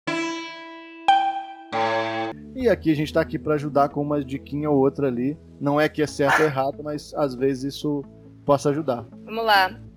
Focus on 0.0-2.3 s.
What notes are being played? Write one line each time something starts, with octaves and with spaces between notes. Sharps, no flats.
E4
G5
A2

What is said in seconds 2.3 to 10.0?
E aqui a gente está aqui para ajudar com uma diquinha ou outra ali. Não é que é certo ou errado, mas às vezes isso possa ajudar. Vamos lá.